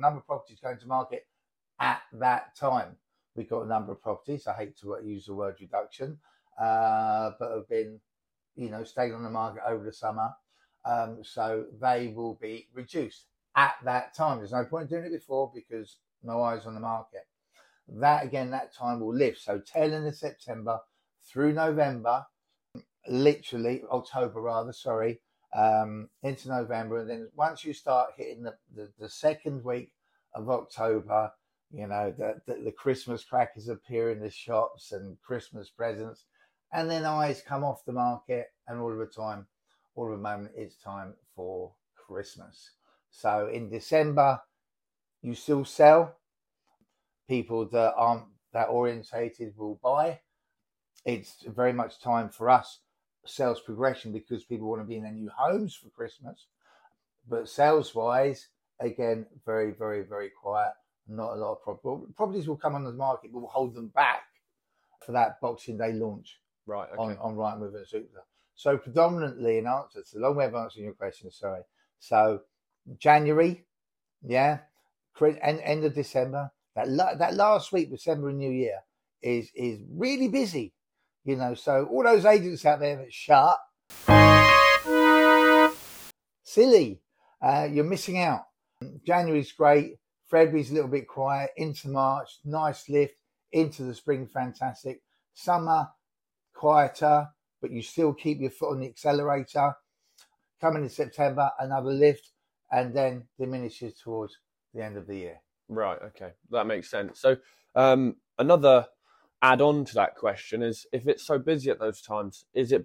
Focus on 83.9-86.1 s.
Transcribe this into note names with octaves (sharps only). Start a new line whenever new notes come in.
G#1 D#4 C#5 D#5 G#5 C6
D#7
D#4 B4